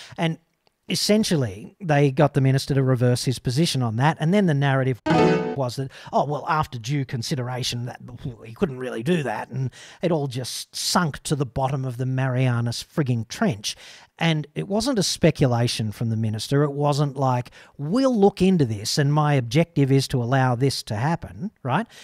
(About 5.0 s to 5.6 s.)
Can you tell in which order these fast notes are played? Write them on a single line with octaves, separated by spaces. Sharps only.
D#4 E3 B3 A4 F#3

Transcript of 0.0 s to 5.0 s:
And essentially they got the minister to reverse his position on that and then the narrative